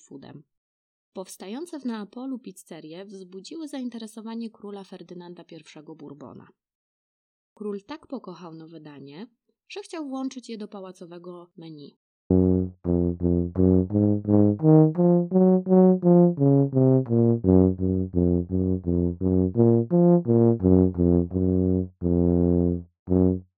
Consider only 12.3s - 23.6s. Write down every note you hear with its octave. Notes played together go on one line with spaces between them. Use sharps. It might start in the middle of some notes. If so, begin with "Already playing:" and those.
Already playing: F#2
F2
F2
F#2
G#2
G#2
D#3
F3
F#3
F#3
F3
C#3
C3
A#2
F#2
F#2
F2
F#2
F2
F#2
A#2
F3
A#2
F#2
F2
F#2
F2
F#2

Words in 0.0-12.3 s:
foodem. Powstające w Neapolu pizzerie wzbudziły zainteresowanie króla Ferdynanda I Bourbona. Król tak pokochał nowe danie, że chciał włączyć je do pałacowego menu.